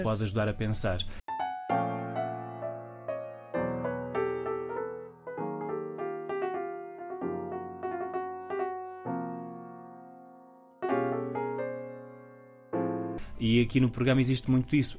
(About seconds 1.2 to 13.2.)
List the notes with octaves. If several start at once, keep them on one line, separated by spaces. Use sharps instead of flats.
A5
F#5 G#5
A#2 F3 A3 C#4 F5 G5
E5 F#5
D5 E5
C#5 D#5
E2 B2 F#3 C5 D5
B4 C#5
G4 A4
G4 A4
A#4
A4 B4
B4
D#3 F#3 A#3 G#4 A#4
G#4
G4 A4
F4 G4
G4
F#4
F4 G4
F4
F#4
F#2 C#3 F3 A#3 D#4 F4 G4
F#4
F#4
F4
F#4
F#4
G4
F#4
C3 F3 A#3
F#4
B2 G#3 C#4 F4 G4
G4 A4
G#4 A#4
C5 D5
A2 F3 G#3 C4